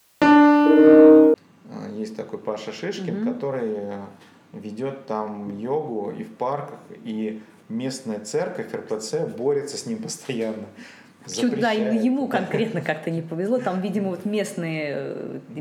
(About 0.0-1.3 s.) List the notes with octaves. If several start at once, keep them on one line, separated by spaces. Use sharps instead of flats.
D4
C#4 D#4 A#4